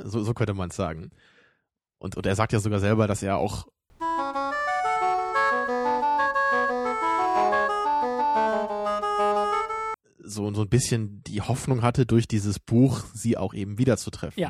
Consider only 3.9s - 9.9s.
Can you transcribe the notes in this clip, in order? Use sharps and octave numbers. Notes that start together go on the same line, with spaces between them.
E4
C#4
C#4
D5
F#5
A4
F#4
A4
C#5
B3
B3
D4
D4
C#5
C#5
B3
B3
A4
E4
F#4
G#3
C#5
G#4
D4
B3
D4
A3
G#3
G#3
G#4
G#4
G#3
G#4
A4
A4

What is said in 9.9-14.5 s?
so, so ein bisschen die Hoffnung hatte, durch dieses Buch sie auch eben wiederzutreffen, Ja,